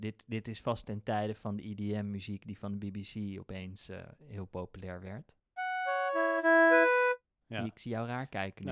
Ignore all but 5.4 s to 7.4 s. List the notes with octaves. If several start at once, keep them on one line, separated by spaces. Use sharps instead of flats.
F#5
C#5
E4
E4
B4